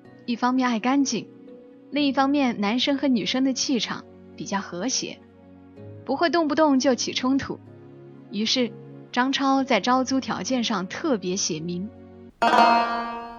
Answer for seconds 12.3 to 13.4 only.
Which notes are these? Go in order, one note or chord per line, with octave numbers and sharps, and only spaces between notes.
A#3
D#4
B3
A#3